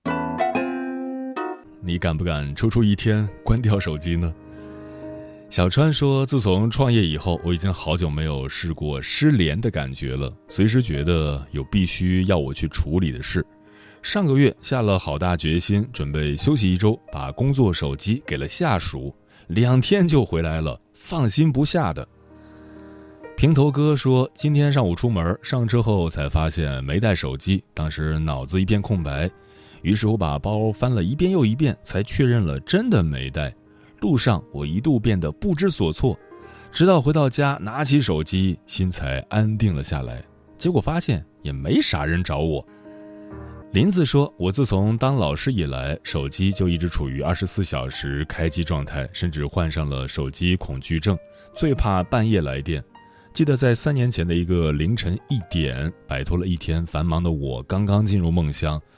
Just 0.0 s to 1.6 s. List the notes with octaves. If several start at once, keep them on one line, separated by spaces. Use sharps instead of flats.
E2 C#4 B4 A5
F4 E5 F#5
C4 F4 C5 G#5
D#4 F4 F#4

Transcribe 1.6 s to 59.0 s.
你敢不敢抽出一天关掉手机呢？小川说：“自从创业以后，我已经好久没有试过失联的感觉了，随时觉得有必须要我去处理的事。上个月下了好大决心，准备休息一周，把工作手机给了下属，两天就回来了，放心不下的。平头哥说：“今天上午出门，上车后才发现没带手机，当时脑子一片空白。于是我把包翻了一遍又一遍，才确认了真的没带。路上我一度变得不知所措，直到回到家拿起手机，心才安定了下来。结果发现也没啥人找我。”林子说：“我自从当老师以来，手机就一直处于二十四小时开机状态，甚至患上了手机恐惧症，最怕半夜来电。”记得在三年前的一个凌晨一点，摆脱了一天繁忙的我，刚刚进入梦乡，